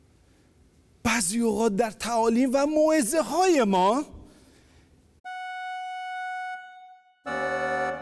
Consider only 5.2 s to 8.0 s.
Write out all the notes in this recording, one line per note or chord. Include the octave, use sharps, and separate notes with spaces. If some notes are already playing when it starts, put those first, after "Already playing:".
F#5
D#2 B3 C#4 D5 F#5 E6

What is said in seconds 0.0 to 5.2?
بعضی اوقات در تعالیم و موعظه های ما